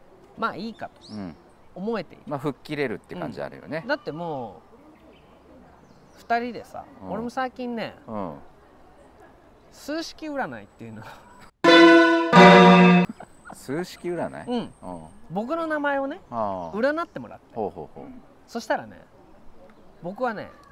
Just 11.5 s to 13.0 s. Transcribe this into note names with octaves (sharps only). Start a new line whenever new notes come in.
E4 B4
F3 A#3